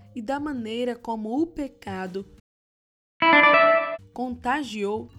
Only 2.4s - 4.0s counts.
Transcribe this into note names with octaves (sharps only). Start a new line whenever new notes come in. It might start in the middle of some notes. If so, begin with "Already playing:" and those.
E4
D4
D5
E5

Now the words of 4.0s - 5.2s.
contagiou